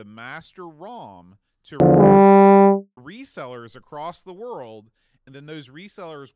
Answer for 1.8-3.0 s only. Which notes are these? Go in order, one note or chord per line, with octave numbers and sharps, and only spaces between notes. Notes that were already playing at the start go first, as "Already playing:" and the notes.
Already playing: E2 D3 F3
G3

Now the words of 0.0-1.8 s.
master ROM to